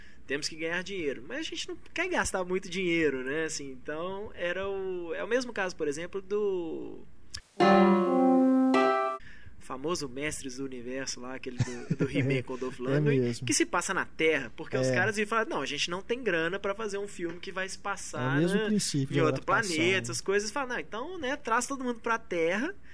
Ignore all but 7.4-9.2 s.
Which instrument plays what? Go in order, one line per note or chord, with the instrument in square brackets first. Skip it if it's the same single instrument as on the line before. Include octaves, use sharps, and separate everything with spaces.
[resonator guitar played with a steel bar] F#3 F4 [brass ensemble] G3
[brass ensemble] C4
[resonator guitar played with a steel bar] G4 E5